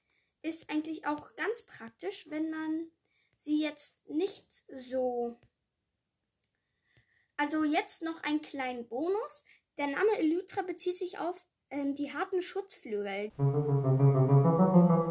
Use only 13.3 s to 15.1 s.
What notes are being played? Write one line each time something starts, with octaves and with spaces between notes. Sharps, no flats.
C#3
D3
C#3
C3
C#3
C3
C#3
E3
F#3
F3
E3